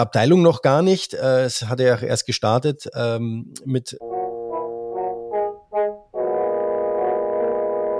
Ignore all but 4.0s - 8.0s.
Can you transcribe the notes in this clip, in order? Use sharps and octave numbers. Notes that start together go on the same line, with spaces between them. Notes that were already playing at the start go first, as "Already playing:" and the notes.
Already playing: A#2
F#3 F#4
E3 E4
F#3 F#4
G#3 G#4
G#3 G#4
A#2 F#3 G#3 B3 F#4
F#3 F#4
A#3 A#4